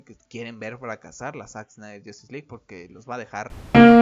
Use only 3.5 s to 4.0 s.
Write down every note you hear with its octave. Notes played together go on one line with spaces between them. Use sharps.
A#3